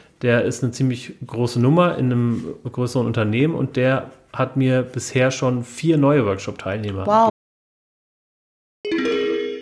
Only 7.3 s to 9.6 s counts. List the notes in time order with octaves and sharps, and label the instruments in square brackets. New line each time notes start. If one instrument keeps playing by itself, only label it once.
[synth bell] G#4
E4
C4
A#4
G#4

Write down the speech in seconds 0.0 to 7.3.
der ist eine ziemlich große Nummer in einem größeren Unternehmen und der hat mir bisher schon vier neue Workshop-Teilnehmer Wow.